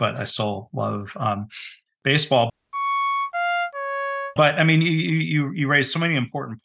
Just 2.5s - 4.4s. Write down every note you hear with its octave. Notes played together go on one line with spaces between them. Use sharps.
C#6
F5
C#5